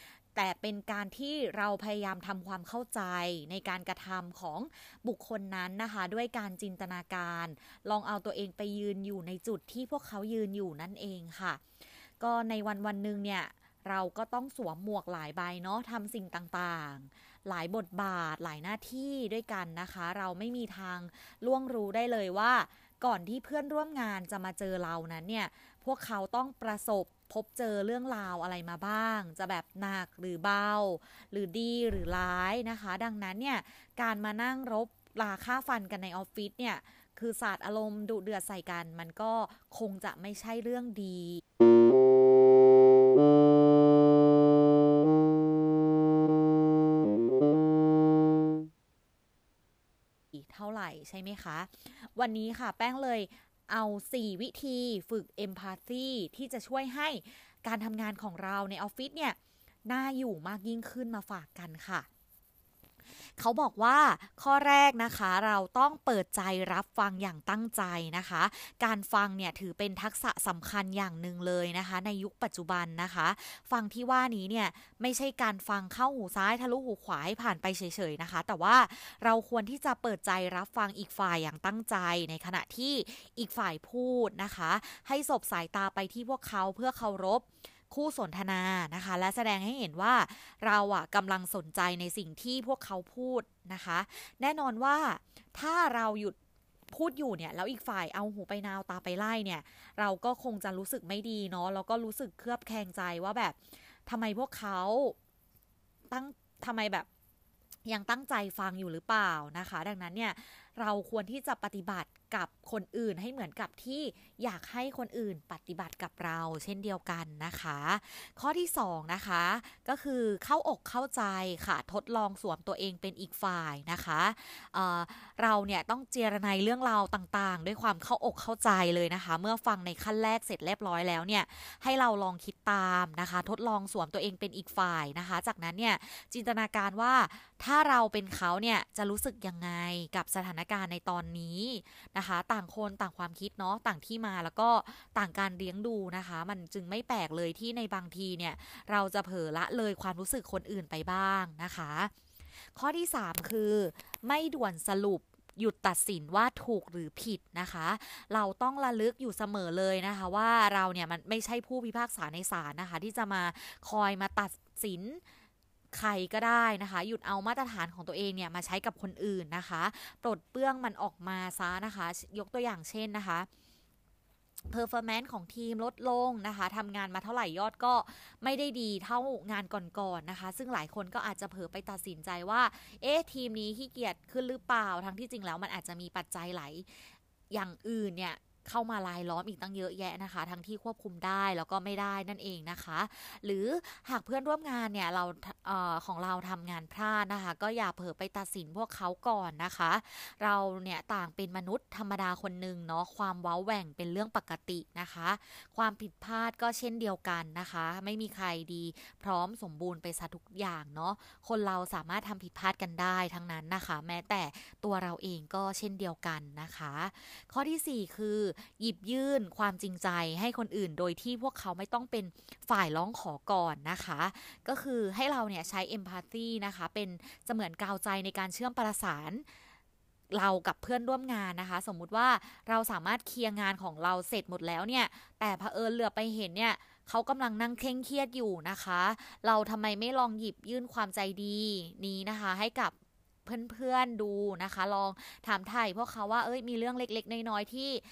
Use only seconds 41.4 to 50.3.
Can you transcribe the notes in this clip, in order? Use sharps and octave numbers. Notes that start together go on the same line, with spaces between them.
A#2
C3
D3
D#3
D#3
G#2
A#2
C3
D3
D#3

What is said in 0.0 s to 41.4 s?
แต่เป็นการที่เราพยายามทำความเข้าใจในการกระทำของบุคคลนั้นนะคะ ด้วยการจินตนาการลองเอาตัวเองไปยืนอยู่ในจุดที่พวกเขายืนอยู่นั่นเองค่ะก็ในวันวันหนึ่งเนี่ยเราก็ต้องสวมหมวกหลายใบเนาะทำสิ่งต่างๆ หลายบทบาทหลายหน้าที่ด้วยกันนะคะ เราไม่มีทางล่วงรู้ได้เลยว่าก่อนที่เพื่อนร่วมงานจะมาเจอเรานั้นเนี่ยพวกเขาต้องประสบพบเจอเรื่องราวอะไรมาบ้าง จะแบบหนักหรือเบาหรือดีหรือร้ายนะคะ ดังนั้นเนี่ยการมานั่งรบลาค่าฟันกันในออฟฟิศเนี่ยคือศาสตร์อารมณ์ดุเดือดใส่กัน มันก็คงจะไม่ใช่เรื่องดี